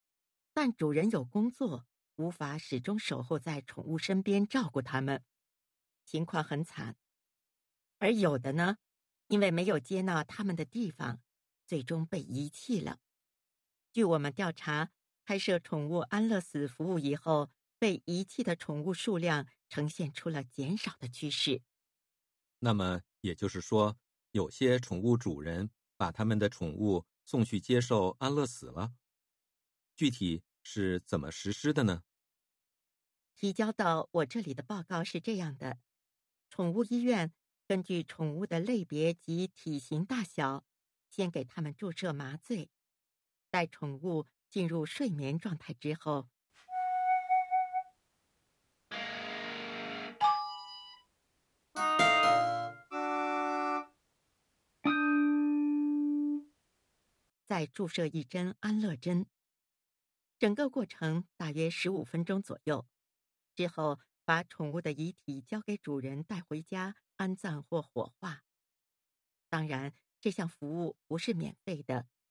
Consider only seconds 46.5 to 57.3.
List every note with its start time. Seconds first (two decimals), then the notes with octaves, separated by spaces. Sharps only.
46.70 F#5
48.92 G#3 A#3
50.21 G#5 B5 D6
51.77 D#4 F#4
51.99 A2 C5 F5 G5
52.23 A#2 D3 C6
52.91 D4 F#4 D6 E6
54.85 D4 D#6 F6 G6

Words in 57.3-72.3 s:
再注射一针安乐针。整个过程大约十五分钟左右，之后。把宠物的遗体交给主人带回家安葬或火化。当然，这项服务不是免费的，